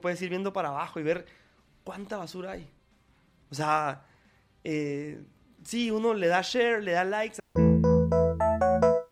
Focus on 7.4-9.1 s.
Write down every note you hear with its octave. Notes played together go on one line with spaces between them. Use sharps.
E2 E3 A3 B4
B4
B4 E5
E5 A5
C#5 F#5
B4 E5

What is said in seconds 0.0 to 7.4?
puedes ir viendo para abajo y ver cuánta basura hay. O sea, eh, sí, uno le da share, le da likes